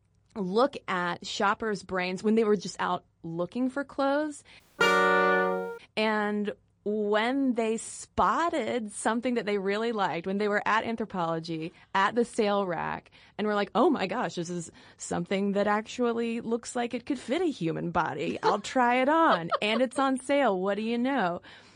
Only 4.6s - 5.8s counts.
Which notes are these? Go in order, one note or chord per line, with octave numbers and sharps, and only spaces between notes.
F#3 D4 A#4